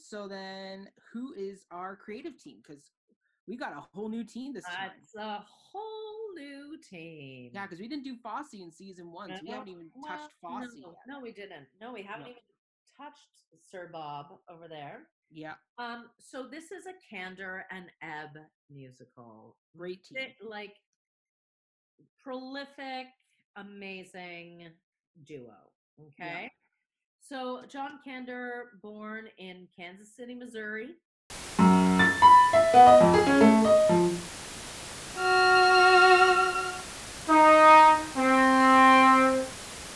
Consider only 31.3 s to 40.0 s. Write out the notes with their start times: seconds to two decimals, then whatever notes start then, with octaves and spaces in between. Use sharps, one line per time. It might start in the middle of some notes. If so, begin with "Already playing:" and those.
31.59 F#2
31.99 A6
32.22 B5
32.53 E5
32.74 B3
32.87 D#5
33.01 F2
33.14 G#4
33.26 C#4
33.41 A3
33.65 D#5
33.89 F3
35.18 F#4 F6
37.28 D#4
38.17 C4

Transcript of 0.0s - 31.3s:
So then, who is our creative team? Because we got a whole new team this time. that's a whole new team Yeah, because we didn't do Fosse in season one, so we No, haven't even well, touched Fosse no, no we didn't no we haven't No. even touched sir bob over there Yeah, um so this is a Kander and ebb musical great team. bit like prolific, amazing duo. Okay. So John Kander, born in Kansas City, Missouri.